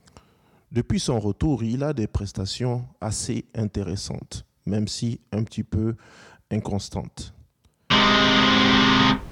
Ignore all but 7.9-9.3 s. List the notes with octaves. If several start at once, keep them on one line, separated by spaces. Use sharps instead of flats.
C3 G#3